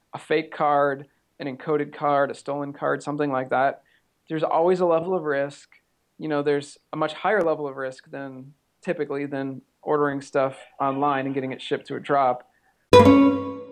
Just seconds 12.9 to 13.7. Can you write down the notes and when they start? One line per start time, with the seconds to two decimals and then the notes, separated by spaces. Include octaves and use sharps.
12.93 B4
12.99 A#3
13.05 C#4